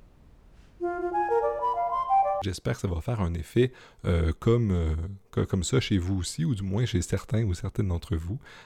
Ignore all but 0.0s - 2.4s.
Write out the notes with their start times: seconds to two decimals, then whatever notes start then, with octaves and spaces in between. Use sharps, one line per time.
0.81 F4
1.01 F4
1.13 G#5
1.30 A#4
1.42 D5
1.61 B5
1.75 F5
1.91 C6
2.09 G5
2.24 D5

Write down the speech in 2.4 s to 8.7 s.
J'espère que ça va faire un effet comme, comme ça chez vous aussi, ou du moins chez certains ou certaines d'entre vous